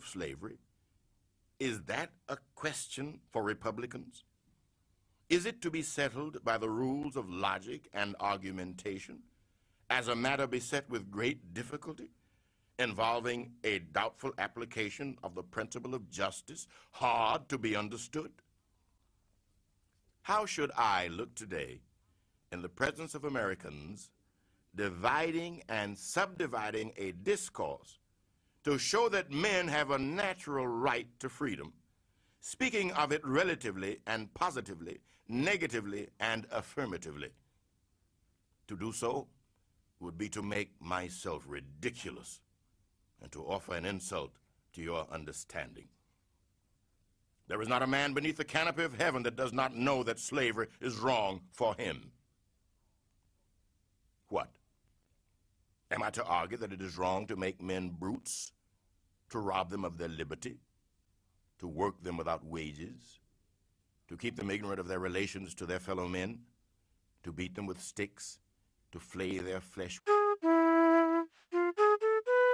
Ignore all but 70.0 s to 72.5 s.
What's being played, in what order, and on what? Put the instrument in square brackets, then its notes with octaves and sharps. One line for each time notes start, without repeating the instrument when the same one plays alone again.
[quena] G#4
E4
F4
G#4
A4
B4